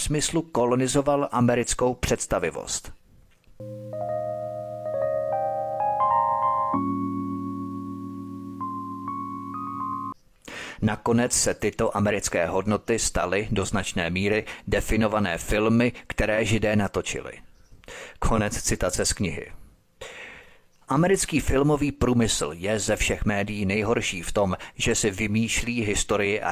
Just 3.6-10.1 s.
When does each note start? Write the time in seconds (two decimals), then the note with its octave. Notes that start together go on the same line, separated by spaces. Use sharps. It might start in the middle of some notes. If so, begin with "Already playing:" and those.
Already playing: A#2 G#3 D#4 C5
3.93 D#5
4.01 F5
4.09 D#5
4.86 D#5
4.94 C#5
5.02 D#5
5.33 G5
5.80 G#5
6.00 C6
6.11 A#5
6.43 C6
6.73 G#2 G3 A#3 C#4 F4 C#6
8.61 C6
9.08 C#6
9.54 D#6
9.67 C#6
9.80 C6
9.93 C#6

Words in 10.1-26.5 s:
Nakonec se tyto americké hodnoty staly do značné míry definované filmy, které židé natočili. Konec citace z knihy. Americký filmový průmysl je ze všech médií nejhorší v tom, že si vymýšlí historii a